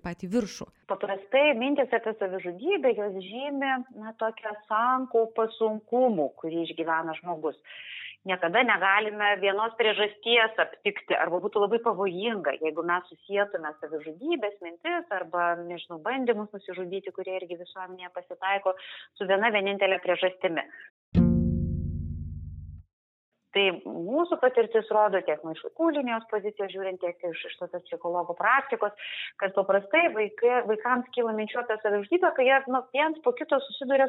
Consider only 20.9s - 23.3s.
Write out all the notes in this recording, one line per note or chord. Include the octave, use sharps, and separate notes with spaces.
F#1 D2 F3 A#3